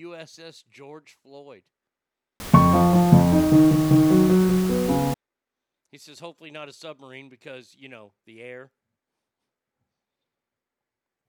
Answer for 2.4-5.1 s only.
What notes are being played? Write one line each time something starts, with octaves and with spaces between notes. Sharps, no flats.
F2 C#6
F3
F3
F2
D#4
D#3
D#3
D#3
F#3
F#3
F#3
B3
C#3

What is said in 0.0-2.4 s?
USS George Floyd.